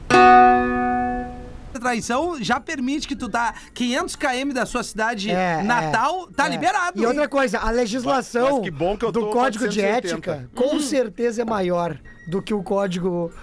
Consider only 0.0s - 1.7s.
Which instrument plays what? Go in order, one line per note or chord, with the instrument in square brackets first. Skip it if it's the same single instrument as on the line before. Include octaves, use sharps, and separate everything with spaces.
[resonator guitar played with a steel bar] B3 F#4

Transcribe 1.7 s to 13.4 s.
de Traição já permite que tu tá 500 km da sua cidade É, natal, tá é. liberado. E outra coisa, a legislação Mas que bom que eu do tô Código de 480. Ética com certeza é maior do que o código